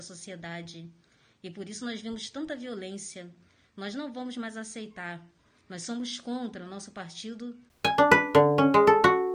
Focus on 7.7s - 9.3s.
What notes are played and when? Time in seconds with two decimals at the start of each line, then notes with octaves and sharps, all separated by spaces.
7.85 G#5
7.98 D4
8.11 B4
8.35 D3
8.58 C#4
8.74 G#3
8.87 A4
9.04 F#4